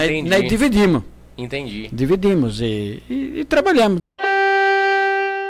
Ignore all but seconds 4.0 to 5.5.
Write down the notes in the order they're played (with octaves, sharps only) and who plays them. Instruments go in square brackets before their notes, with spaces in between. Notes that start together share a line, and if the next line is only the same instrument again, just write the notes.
[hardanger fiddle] G4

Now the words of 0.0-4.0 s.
Entendi. Nós, dividimos. Entendi. Dividimos e, e, e, trabalhamos.